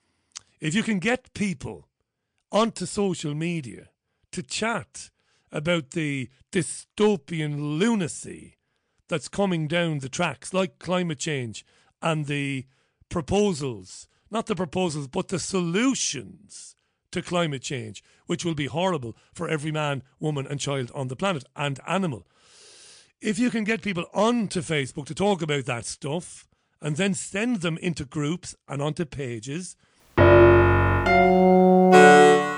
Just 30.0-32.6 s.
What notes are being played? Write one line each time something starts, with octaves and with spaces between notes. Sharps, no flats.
F#1 F4 D5
F#3 F5
D3 F#4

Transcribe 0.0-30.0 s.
If you can get people onto social media to chat about the dystopian lunacy that's coming down the tracks, like climate change and the proposals, not the proposals, but the solutions to climate change, which will be horrible for every man, woman, and child on the planet and animal. If you can get people onto Facebook to talk about that stuff and then send them into groups and onto pages